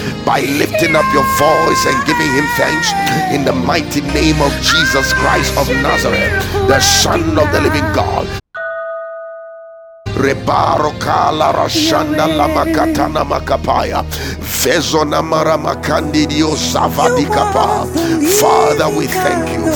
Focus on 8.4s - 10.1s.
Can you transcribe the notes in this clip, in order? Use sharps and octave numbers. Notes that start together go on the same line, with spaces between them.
E5 D#6 F#6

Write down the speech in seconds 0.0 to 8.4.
by lifting up your voice and giving him thanks. In the mighty name of Jesus Christ of Nazareth, the Son of the living God.